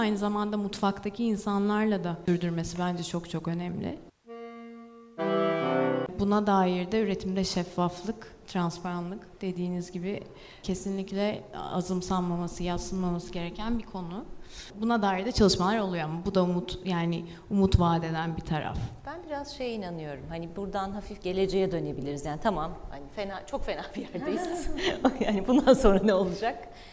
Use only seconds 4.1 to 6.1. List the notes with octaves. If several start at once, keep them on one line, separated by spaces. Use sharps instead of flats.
A#3
E3 G3 E4 G4
C3 D4 F#4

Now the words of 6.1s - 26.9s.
Buna dair de üretimde şeffaflık, transparanlık dediğiniz gibi kesinlikle azımsanmaması, yatsınmaması gereken bir konu. Buna dair de çalışmalar oluyor ama bu da umut yani umut vaat eden bir taraf. Ben biraz şeye inanıyorum. Hani buradan hafif geleceğe dönebiliriz. Yani tamam hani fena çok fena bir yerdeyiz. yani bundan sonra ne olacak?